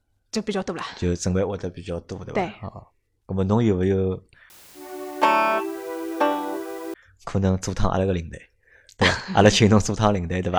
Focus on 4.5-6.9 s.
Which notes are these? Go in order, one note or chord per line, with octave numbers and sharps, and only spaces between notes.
D4 F#4
D3 F#3 A3 E4 G4
G4 B4
G3 D4 F#4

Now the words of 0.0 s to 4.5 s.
就比较多啦。就准备会得比较多，对伐？对啊，咁么侬有没有